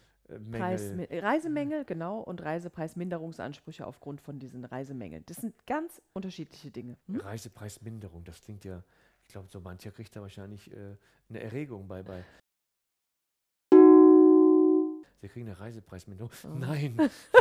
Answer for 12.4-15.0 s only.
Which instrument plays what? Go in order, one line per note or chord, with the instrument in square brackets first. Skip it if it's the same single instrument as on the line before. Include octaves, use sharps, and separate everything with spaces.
[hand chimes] D#4 F#4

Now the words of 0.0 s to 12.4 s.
Preismi- äh, Reisemängel, genau, und Reisepreisminderungsansprüche aufgrund von diesen Reisemängeln. Das sind ganz unterschiedliche Dinge. Mhm. Reisepreisminderung, das klingt ja, glaube, so mancher kriegt da wahrscheinlich äh, eine Erregung bei, bei,